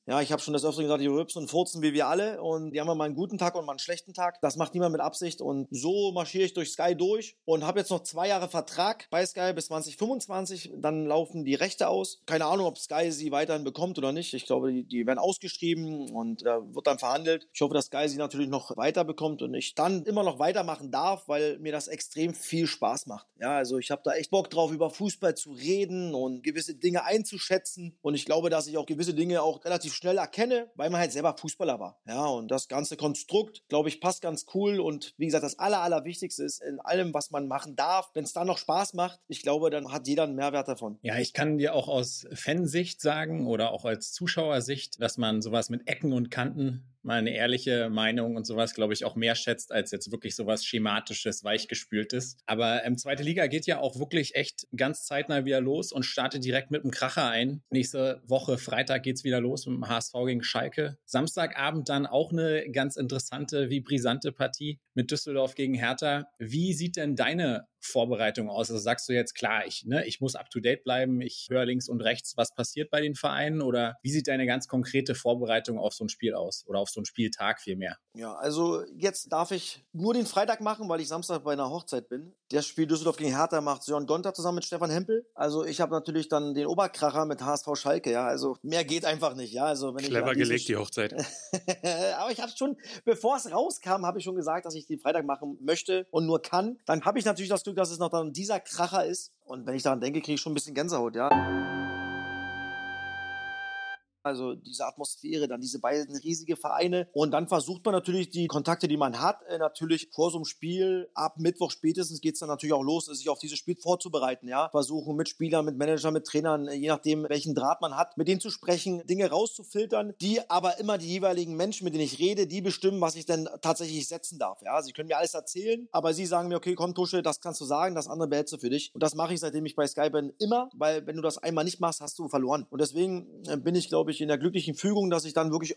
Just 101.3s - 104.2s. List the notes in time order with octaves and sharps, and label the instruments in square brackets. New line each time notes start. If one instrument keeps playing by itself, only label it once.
[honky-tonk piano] F#1 F#2 A6 [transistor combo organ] G5 [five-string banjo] A5